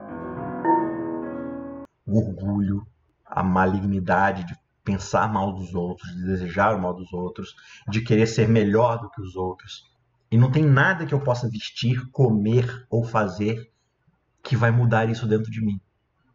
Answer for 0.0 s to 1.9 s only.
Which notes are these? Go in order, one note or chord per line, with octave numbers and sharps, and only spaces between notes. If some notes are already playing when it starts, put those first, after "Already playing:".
Already playing: G#1
E2
F#3
C#3
E2
D#4 E4
G#3
B2
E2
C#4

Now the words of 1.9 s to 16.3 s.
o orgulho, a malignidade de pensar mal dos outros, de desejar o mal dos outros, de querer ser melhor do que os outros. E não tem nada que eu possa vestir, comer ou fazer que vai mudar isso dentro de mim.